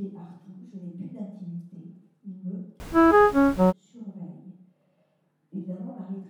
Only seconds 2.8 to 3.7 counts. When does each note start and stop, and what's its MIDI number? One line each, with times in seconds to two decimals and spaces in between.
2.94 3.09 64
3.12 3.26 68
3.33 3.49 61
3.58 3.70 54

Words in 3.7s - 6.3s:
surveille. Évidemment, Marie est